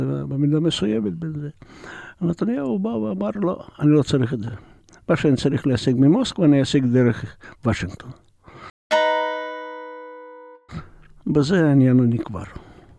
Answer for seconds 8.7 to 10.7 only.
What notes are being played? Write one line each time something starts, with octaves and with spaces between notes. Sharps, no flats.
D#4 B4 A#5